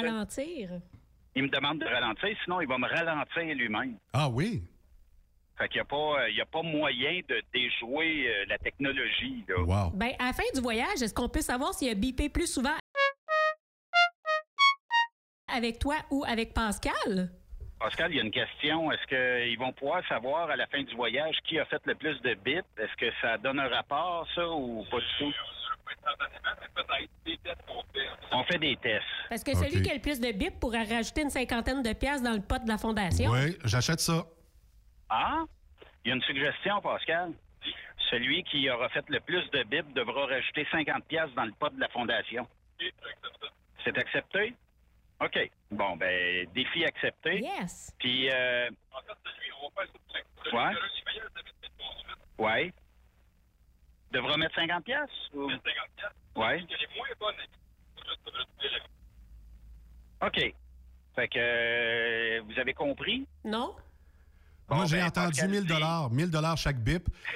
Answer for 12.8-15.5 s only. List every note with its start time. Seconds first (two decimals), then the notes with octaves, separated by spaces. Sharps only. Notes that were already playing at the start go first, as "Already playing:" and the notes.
12.97 C#5
13.30 D#5
13.94 F5
14.27 D#5
14.60 C#6
14.92 A#5